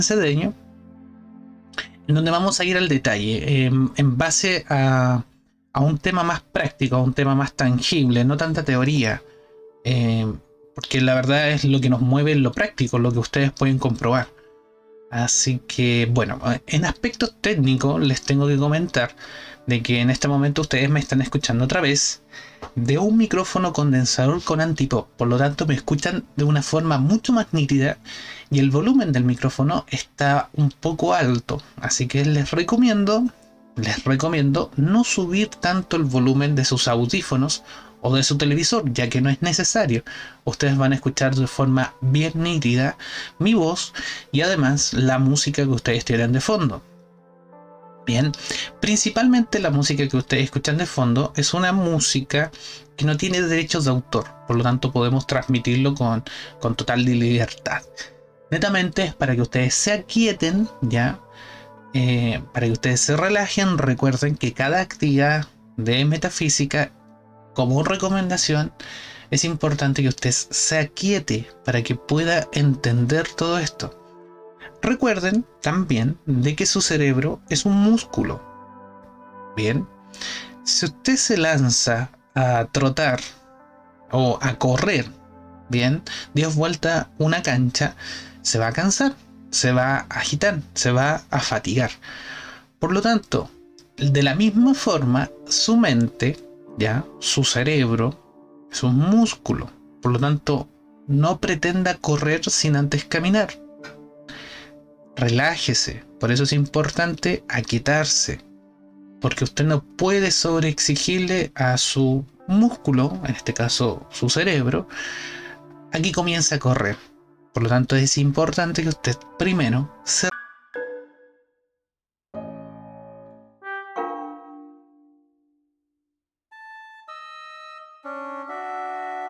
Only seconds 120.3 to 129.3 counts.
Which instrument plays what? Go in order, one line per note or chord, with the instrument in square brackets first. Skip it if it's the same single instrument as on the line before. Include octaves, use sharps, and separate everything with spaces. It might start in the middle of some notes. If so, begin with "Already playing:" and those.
[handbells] D6 F#6 G#6
D4 B4 G#6
[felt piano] A1 D#5
[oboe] G4
[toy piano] D4 F4 A#4 F5 G5 C#6
[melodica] A5
D#5 E6
C#4 D4
D4 F#4 E5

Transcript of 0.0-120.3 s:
Cedeño, en donde vamos a ir al detalle, em, en base a, a un tema más práctico, a un tema más tangible, no tanta teoría. Eh, porque la verdad es lo que nos mueve en lo práctico, lo que ustedes pueden comprobar. Así que, bueno, en aspectos técnicos les tengo que comentar de que en este momento ustedes me están escuchando otra vez de un micrófono condensador con antipop. Por lo tanto, me escuchan de una forma mucho más nítida y el volumen del micrófono está un poco alto. Así que les recomiendo, les recomiendo no subir tanto el volumen de sus audífonos o de su televisor, ya que no es necesario. Ustedes van a escuchar de forma bien nítida mi voz y además la música que ustedes tienen de fondo. Bien, principalmente la música que ustedes escuchan de fondo es una música que no tiene derechos de autor, por lo tanto podemos transmitirlo con, con total libertad. Netamente es para que ustedes se aquieten, ya, eh, para que ustedes se relajen. Recuerden que cada actividad de metafísica como recomendación, es importante que usted se aquiete para que pueda entender todo esto. Recuerden también de que su cerebro es un músculo. Bien, si usted se lanza a trotar o a correr, bien, Dios vuelta una cancha, se va a cansar, se va a agitar, se va a fatigar. Por lo tanto, de la misma forma, su mente ¿ya? Su cerebro es un músculo, por lo tanto, no pretenda correr sin antes caminar. Relájese, por eso es importante aquietarse, porque usted no puede sobreexigirle a su músculo, en este caso su cerebro, aquí comienza a correr. Por lo tanto, es importante que usted primero se